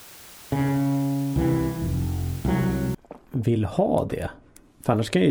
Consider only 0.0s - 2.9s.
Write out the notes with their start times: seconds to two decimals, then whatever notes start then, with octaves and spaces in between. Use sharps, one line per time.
0.52 C#3
1.36 C2 E3
1.82 F1
2.45 C2 F#3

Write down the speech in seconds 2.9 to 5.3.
vill ha det. För annars kan ju